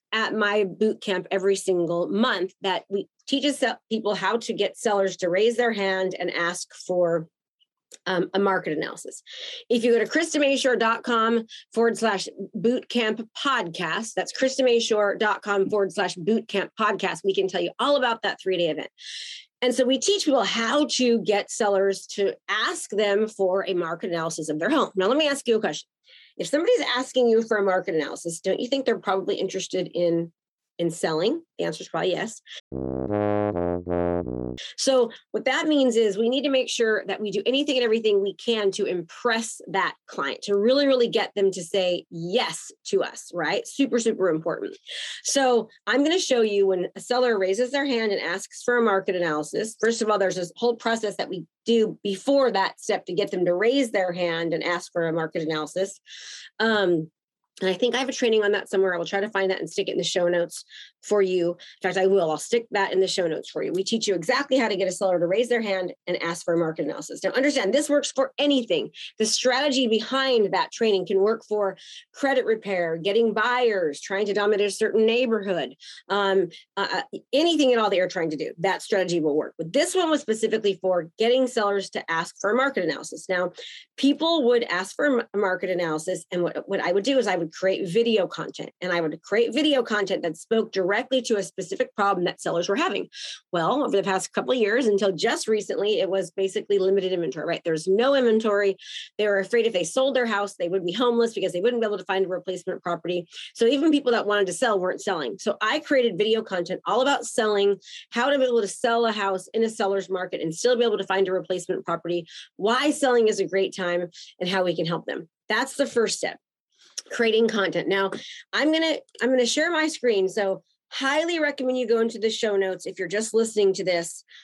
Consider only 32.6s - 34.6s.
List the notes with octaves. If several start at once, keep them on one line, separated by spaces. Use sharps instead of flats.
C2
G#2
F2
F2
B1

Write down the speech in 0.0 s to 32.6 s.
at my boot camp every single month that we teaches people how to get sellers to raise their hand and ask for um, a market analysis. If you go to KristaMashore.com forward slash bootcamp podcast, that's KristaMashore.com forward slash bootcamp podcast, we can tell you all about that three day event. And so we teach people how to get sellers to ask them for a market analysis of their home. Now, let me ask you a question. If somebody's asking you for a market analysis, don't you think they're probably interested in in selling? The answer is probably yes.